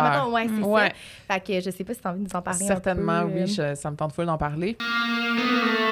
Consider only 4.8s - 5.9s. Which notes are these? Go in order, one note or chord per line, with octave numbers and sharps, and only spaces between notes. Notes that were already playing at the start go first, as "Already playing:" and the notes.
Already playing: A#3
B3
A#3
A3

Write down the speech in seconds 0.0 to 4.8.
mettons, ouais, c'est Ouais. ça. Fait que je sais pas si tu as envie de nous en parler. un Certainement, peu, euh. oui, je- ça me tente full d'en parler.